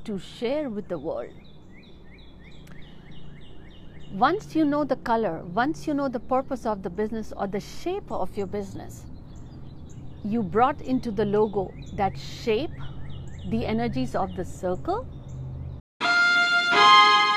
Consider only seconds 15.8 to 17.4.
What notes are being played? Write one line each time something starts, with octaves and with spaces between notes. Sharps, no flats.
F5
G#4 C6